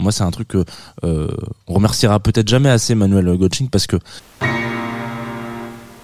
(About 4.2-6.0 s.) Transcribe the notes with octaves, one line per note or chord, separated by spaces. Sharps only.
C2 A#2 A#6 C#7